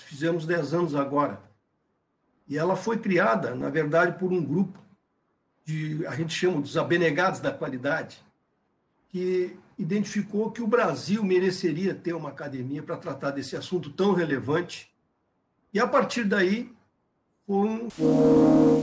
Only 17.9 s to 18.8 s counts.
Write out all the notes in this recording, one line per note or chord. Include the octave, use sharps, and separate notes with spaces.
D#3 A#3 C4 C#4 D#4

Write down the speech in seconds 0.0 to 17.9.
fizemos 10 anos agora. E ela foi criada, na verdade, por um grupo de, a gente chama dos abnegados da qualidade, que identificou que o Brasil mereceria ter uma academia para tratar desse assunto tão relevante. E a partir daí, foram